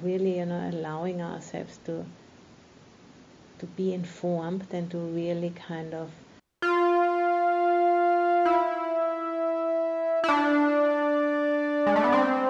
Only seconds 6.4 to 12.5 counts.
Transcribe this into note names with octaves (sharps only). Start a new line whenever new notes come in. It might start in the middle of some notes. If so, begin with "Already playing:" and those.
F4
E4
E4
D4
G#3
A3
B3
C4